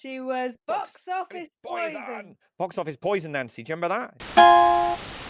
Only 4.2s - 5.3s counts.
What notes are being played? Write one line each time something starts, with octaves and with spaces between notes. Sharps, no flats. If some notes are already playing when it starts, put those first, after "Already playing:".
F4 G#5 C6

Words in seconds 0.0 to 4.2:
She was Box box office poison. Box office poison, Nancy. Do you remember that?